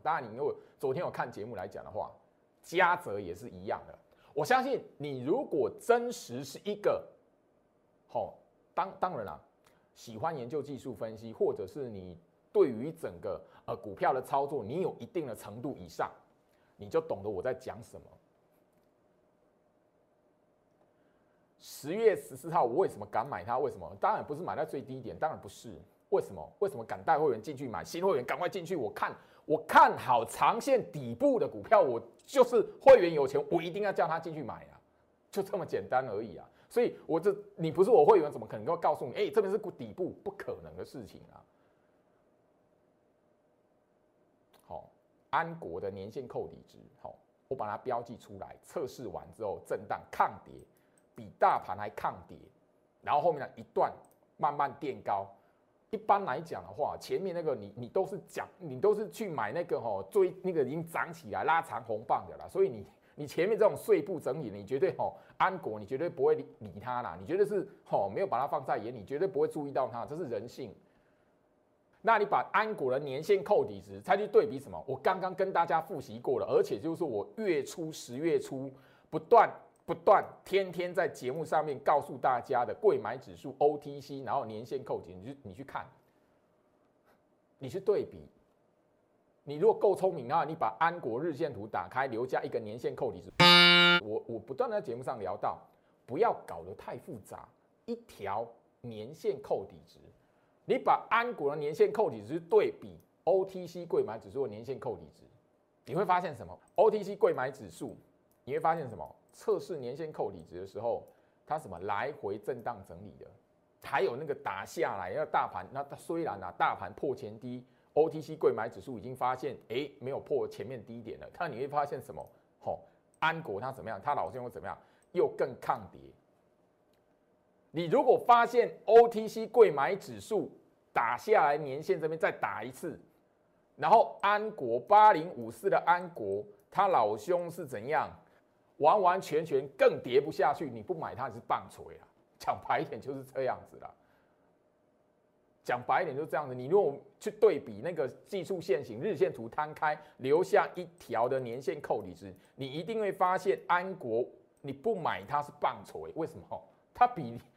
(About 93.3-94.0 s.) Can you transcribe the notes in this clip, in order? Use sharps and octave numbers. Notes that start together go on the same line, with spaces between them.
F3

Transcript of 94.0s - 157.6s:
我我不断在节目上聊到，不要搞得太复杂，一条年限扣底值，你把安国的年限扣底值对比 OTC 贵买指数的年限扣底值，你会发现什么？OTC 贵买指数，你会发现什么？测试年线扣底值的时候，它什么来回震荡整理的，还有那个打下来，要大盘，那它虽然啊大盘破前低，OTC 贵买指数已经发现，哎，没有破前面低点了，看你会发现什么？吼，安国它怎么样？它老兄会怎么样？又更抗跌。你如果发现 OTC 贵买指数 打下来年线这边再打一次，然后安国八零五四的安国，他老兄是怎样？完完全全更跌不下去，你不买它是棒槌啊！讲白一点就是这样子啦。讲白一点就是这样子。你如果去对比那个技术线型日线图摊开，留下一条的年线扣底值，你一定会发现安国你不买它是棒槌。为什么？它比